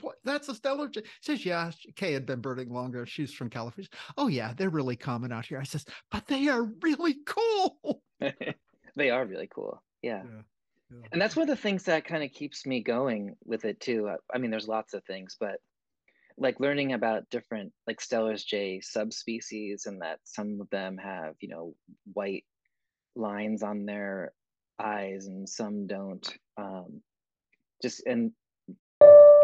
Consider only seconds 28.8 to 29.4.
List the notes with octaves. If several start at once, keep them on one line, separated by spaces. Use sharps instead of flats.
D5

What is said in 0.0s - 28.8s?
what? That's a stellar. She says, yeah. Kay had been birding longer. She's from California. Oh yeah, they're really common out here. I says, but they are really cool. they are really cool. Yeah. yeah. yeah. And that's one of the things that kind of keeps me going with it too. I mean, there's lots of things, but like learning about different like Steller's jay subspecies and that some of them have, you know, white lines on their eyes and some don't um, just and